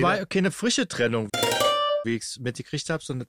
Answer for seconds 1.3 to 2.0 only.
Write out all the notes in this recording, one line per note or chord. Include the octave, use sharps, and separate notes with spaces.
F5
A#4
G5
D5